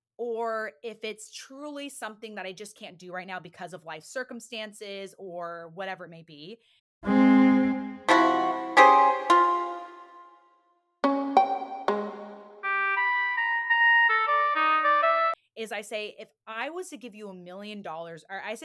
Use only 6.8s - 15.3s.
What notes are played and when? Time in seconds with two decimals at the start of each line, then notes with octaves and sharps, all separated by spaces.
7.05 G#3 C4
8.09 C3 F3 E4 F#4
8.77 C#4 G4 G#4 C5
9.30 F4
11.04 C#4
11.37 G5
11.88 G#3
12.63 G4
12.97 B5
13.37 A#5
13.70 A#5
14.09 A4
14.28 D5
14.56 D#4
14.84 D5
15.03 E5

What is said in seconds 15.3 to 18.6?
is I say, if I was to give you a million dollars, or I say